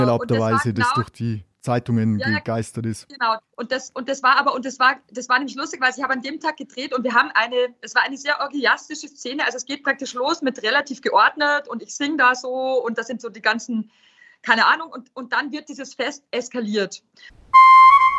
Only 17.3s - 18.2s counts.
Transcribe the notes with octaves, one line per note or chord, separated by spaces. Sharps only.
C6
C#6
C6